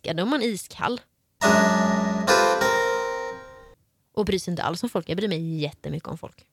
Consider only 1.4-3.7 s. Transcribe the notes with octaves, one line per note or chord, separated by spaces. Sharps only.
F#2 G#3 D4 E5 A#5
C4 F4 G4 A4 B4 C5
C4 A#4